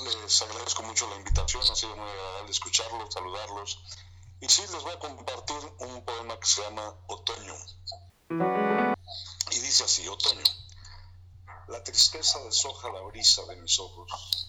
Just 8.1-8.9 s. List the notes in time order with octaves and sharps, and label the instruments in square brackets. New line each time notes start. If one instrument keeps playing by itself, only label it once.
[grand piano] E3
[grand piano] F#3 [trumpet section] C#4 F#4 B4 D5 F#5
[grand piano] G#3
A3
B3